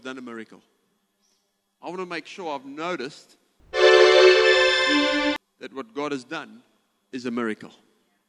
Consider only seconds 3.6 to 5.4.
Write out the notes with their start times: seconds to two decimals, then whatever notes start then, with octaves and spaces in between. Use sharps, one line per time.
3.72 F#4 A4 C5 D5 A5
4.41 C5 A6
4.86 D4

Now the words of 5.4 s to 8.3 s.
that what God has done is a miracle.